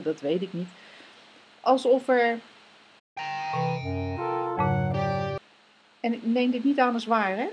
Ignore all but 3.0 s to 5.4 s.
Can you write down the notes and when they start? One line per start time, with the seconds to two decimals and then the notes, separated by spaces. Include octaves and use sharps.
3.18 G5 A#5
3.53 C3 E3
3.83 F#2
4.18 F4 A4 A#4
4.57 F2 G#2 C#3 F#3 F#5
4.94 F#3 G4 D5